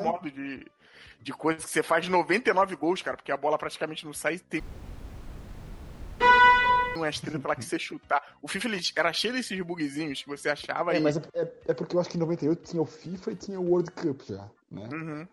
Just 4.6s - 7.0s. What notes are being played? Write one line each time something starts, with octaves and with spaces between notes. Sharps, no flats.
B4